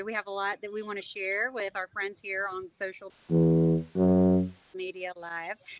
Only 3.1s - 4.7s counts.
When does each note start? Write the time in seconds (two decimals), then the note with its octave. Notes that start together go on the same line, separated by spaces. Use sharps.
3.30 E2
3.96 F#2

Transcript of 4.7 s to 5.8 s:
media live.